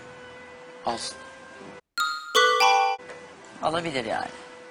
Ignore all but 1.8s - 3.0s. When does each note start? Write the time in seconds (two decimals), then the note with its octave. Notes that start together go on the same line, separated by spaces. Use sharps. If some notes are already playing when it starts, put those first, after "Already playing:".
1.98 D#6 F6
2.35 A4 B4 C#6 D6 F#6 B6
2.60 G5 A5 B5 C#6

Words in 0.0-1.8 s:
Alsın.